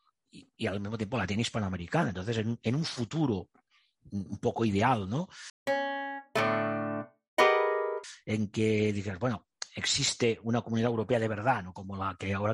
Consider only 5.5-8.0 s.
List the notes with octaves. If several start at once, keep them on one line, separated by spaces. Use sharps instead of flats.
C#4
A2 D3 A3
G4 G#4 A#4 B4 D#5 F#5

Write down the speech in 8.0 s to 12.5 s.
En que dices, bueno, existe una comunidad europea de verdad, no como la que ahora